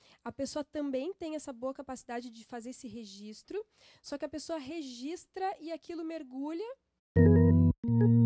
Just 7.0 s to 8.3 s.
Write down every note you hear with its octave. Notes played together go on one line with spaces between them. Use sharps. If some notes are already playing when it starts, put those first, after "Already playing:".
F#2 E3 B3 A#4
G#4
A#4
A#2 A#3
G#4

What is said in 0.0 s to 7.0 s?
A pessoa também tem essa boa capacidade de fazer esse registro, só que a pessoa registra e aquilo mergulha,